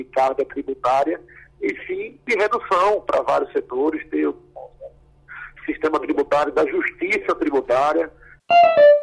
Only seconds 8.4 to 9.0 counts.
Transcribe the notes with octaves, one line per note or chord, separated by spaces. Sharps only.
F5
E5
D5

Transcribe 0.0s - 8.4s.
carga tributária, e sim de redução para vários setores, ter o sistema tributário da justiça tributária